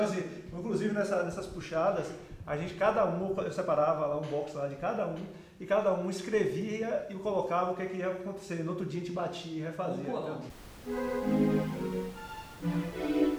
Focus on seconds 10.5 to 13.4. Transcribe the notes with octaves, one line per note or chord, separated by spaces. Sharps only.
B3 G#4 B4 C5
D#3 G#3 B3 C4 G#4 C5
F#3 A#4
A5 F6
E3 F3 D4 B4
D4 D#4 F#4 A4 B4 E5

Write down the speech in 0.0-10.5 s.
assim, inclusive nessa, nessas puxadas, a gente, cada um, eu separava lá um box lá de cada um, e cada um escrevia e colocava o que, é que ia acontecer. No outro dia a gente batia e refazia. Então,